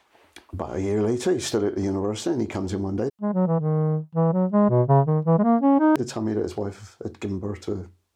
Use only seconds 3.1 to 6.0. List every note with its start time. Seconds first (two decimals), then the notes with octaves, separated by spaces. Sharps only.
3.22 G#3
3.34 F#3
3.47 E3
3.59 D#3
4.15 E3
4.33 F#3
4.52 G#3
4.70 B2
4.88 C#3
5.07 D#3
5.25 E3
5.38 G#3
5.43 A#3
5.62 C#4
5.80 D#4